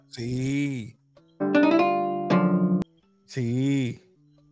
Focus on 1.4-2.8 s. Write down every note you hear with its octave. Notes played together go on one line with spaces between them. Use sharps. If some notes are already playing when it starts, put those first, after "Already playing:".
Already playing: D2 D3 G3
D4
D#4
E4
F4
F#2 D3 F3